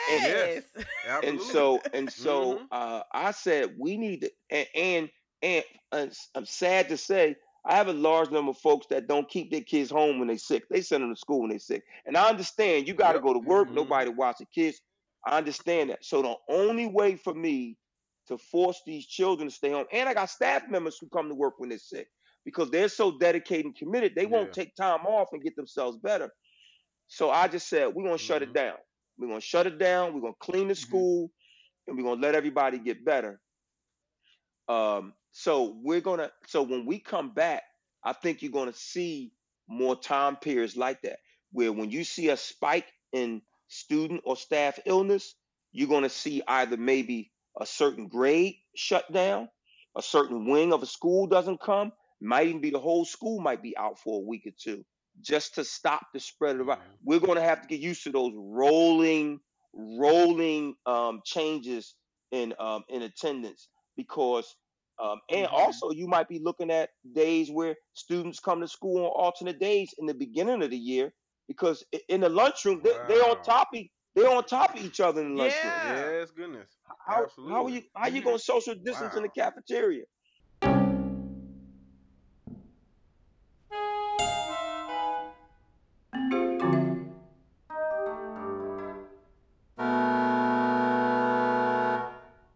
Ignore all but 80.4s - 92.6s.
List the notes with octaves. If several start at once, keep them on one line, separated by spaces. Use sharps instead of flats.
C2 C#4 G4
G#4 G#5
D#4 F5
D#4 E5 C6
D#4 B4 G#5
A#3 C4
F4 G4 G#4 C5 F5
D3 F3 C4 F4 F#4 D6
E5
D#4
G4
A3
G2
E4
E4
B2 A3 B3 A#4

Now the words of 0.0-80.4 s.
Yes. Absolutely. And so and so Mhm. uh, I said we need to and and, and uh, I'm sad to say I have a large number of folks that don't keep their kids home when they're sick. They send them to school when they're sick. And I understand you got to Yep. go to work, Mhm. nobody watch the kids. I understand that. So the only way for me to force these children to stay home, and I got staff members who come to work when they're sick because they're so dedicated and committed, they Yeah. won't take time off and get themselves better. So I just said, we're going to shut it Mhm. down. We're to shut it down. We're going to clean the Mhm. school and we're going to let everybody get better. Um, so we're going to, so when we come back, I think you're going to see more time periods like that, where when you see a spike in student or staff illness, you're going to see either maybe a certain grade shut down, a certain wing of a school doesn't come, might even be the whole school might be out for a week or two just to stop the spread of the virus. We're going to have to get used to those rolling, rolling um, changes in um, in attendance because, um, and Mhm. also you might be looking at days where students come to school on alternate days in the beginning of the year because in the lunchroom they, they're on top of they're on top of each other in the lunchroom. Yeah. Yes, goodness. How, how are you how are you going to social distance in the cafeteria?